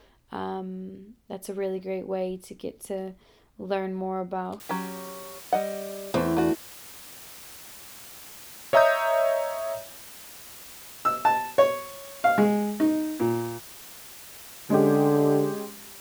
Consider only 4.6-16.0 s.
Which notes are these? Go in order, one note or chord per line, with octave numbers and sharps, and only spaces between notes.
F#3 C#4 G4
G3 D#5 F#5
E2 A3 C4
A3 D4 F#4
C#5 D#5 E5 A#5 D#6 G6
E6
A5
C#5
F5
G#3
D#4
A#2
D3 G#3 C#4 G4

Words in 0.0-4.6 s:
Um, that's a really great way to get to learn more about